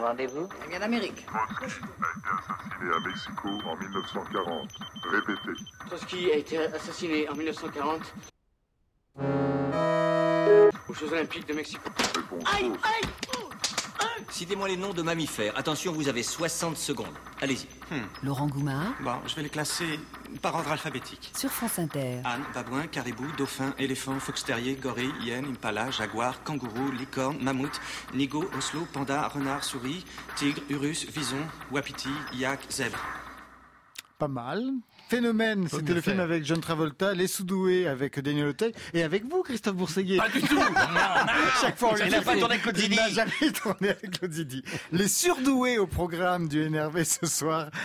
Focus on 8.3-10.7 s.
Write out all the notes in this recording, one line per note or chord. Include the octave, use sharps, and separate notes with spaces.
F2 C#3
E3 E4 D#5
G#4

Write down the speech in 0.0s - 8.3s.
Rendez-vous Elle vient d'Amérique. assassiné à Mexico en 1940. Répétez. Trotsky a été assassiné en 1940